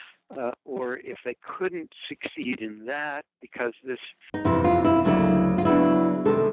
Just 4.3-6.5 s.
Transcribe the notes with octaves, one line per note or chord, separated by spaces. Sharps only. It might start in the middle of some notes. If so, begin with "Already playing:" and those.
D#4
F2 C3 E3 E4
F4
E4
D2 C#3 F#3 A#3 D4 E4
F4
C#3 F#3 B3 D4 E4
C3 D#3 G#3 A4